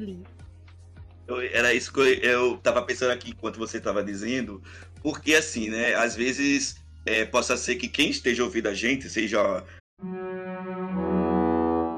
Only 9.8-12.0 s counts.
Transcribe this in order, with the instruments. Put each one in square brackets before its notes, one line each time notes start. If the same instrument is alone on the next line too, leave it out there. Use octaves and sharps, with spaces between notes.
[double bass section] F#3
[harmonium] E2 E3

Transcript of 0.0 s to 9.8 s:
Lee. Era isso que eu, eu tava pensando aqui enquanto você tava dizendo, porque assim, né, às vezes é, possa ser que quem esteja ouvindo a gente, seja